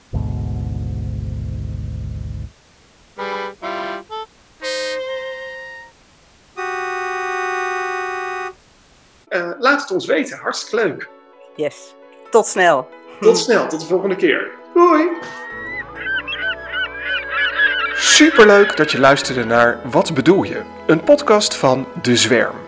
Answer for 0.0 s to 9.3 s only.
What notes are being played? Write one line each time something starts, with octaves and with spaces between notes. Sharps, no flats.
G#1 D2 G#2 B2
G3 G#4 B4
G3 E4 F4
A4
D#4 C5
A#5
F#4 G4 D#6